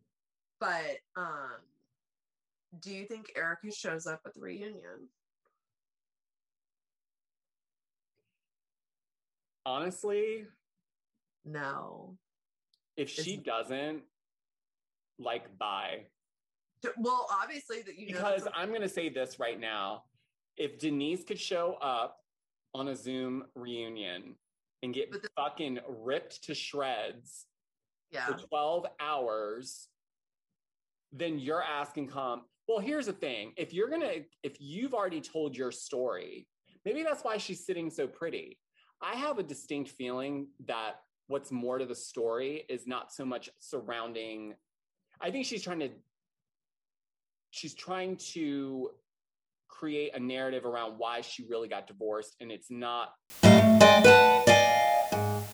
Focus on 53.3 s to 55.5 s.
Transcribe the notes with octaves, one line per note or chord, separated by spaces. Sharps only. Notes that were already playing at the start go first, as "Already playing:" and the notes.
A2 F#3 G3 D#5 F5
A3
G#3 D5 D#5 G5 G#5
B4 F#5 A5
D5 D#5 F5 G#5
G#2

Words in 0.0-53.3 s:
But um do you think Erika shows up at the reunion? honestly, No. If she It's- doesn't, like, bye. Well, obviously that you know Because I'm going to say this right now. If Denise could show up on a Zoom reunion and get the- fucking ripped to shreds yeah. for 12 hours, then you're asking come. Well, here's the thing. If you're going to, if you've already told your story, maybe that's why she's sitting so pretty. I have a distinct feeling that what's more to the story is not so much surrounding, I think she's trying to, she's trying to create a narrative around why she really got divorced. And it's not